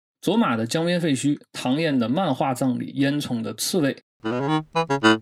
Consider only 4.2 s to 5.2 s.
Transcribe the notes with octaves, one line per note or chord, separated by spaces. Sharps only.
A2
B2
C#3
D#3
E3
C#3
A2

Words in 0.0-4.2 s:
左马的江边废墟，唐燕的漫画葬礼，烟囱的刺猬，